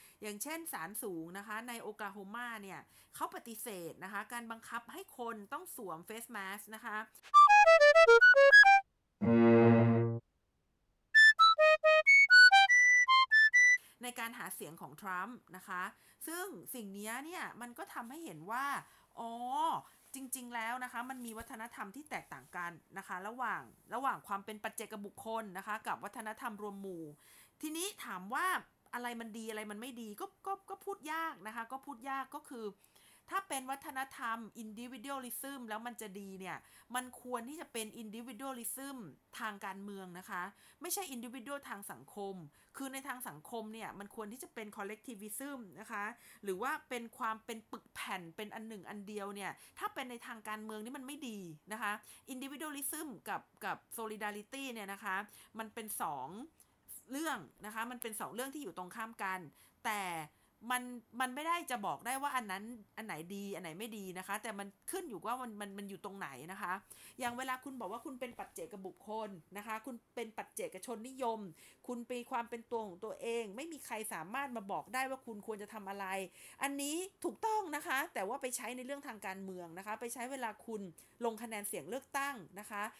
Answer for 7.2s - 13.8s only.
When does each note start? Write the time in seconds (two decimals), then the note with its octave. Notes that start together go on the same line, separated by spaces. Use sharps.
7.34 D6
7.49 G#5
7.66 E5
7.80 D5
7.94 E5
8.07 A#4
8.21 F#6
8.35 C#5
8.52 G#6
8.65 G5
9.25 A#2
11.15 A6
11.39 E6
11.58 D#5
11.84 D#5
12.07 C#7
12.30 F#6
12.52 G5
12.69 B6
13.08 C6
13.31 A6
13.54 B6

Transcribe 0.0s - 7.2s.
อย่างเช่นศาลสูงนะคะ ในโอกลาโฮมาเนี่ยเขาปฏิเสธนะคะ การบังคับให้คนต้องสวมเฟสแมสนะคะ